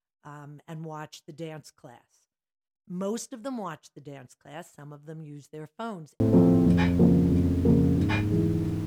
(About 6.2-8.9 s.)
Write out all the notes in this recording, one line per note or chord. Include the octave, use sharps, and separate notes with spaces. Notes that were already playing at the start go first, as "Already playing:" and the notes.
Already playing: A2 A3 C4
F3 A3 C4
F2
C#3 F3 A#3
F2
C#3 F3 A#3
G#2
E3 G#3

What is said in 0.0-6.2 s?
um, and watch the dance class. Most of them watch the dance class, some of them use their phones.